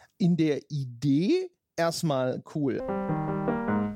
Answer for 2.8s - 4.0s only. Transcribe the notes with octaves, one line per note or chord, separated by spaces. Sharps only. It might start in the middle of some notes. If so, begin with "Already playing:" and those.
Already playing: C4
G3
D#3
G3
A#3
G#2